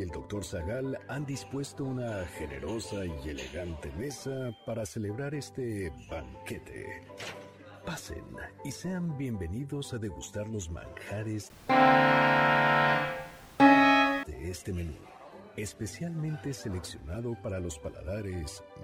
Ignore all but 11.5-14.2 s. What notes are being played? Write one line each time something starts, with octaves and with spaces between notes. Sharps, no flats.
D3 E3 A#3 C4
C#4 D#5 E5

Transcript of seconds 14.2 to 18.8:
de este menú, especialmente seleccionado para los paladares